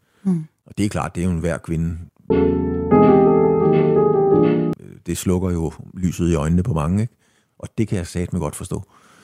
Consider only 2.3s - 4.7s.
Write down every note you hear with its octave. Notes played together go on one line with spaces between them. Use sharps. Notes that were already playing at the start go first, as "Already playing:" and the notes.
Already playing: E2 C#3 F#3 A3 A4
C3 E3 G#3 B3 D#4 G#4
G4
A4
A4
D#3 F#3 A#3 G4
A4
G#4
G4
E3 G3 A#3 D4 F4 G#4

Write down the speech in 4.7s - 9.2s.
Det slukker jo lyset i øjnene på mange, ikke? Og det kan jeg satme godt forstå.